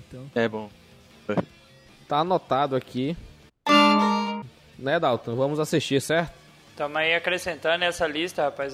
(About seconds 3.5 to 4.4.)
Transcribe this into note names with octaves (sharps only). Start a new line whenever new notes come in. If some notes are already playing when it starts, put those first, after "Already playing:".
G#3 D4 A5 D6 F6
A#4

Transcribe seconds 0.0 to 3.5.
Então. É bom. Tá anotado aqui.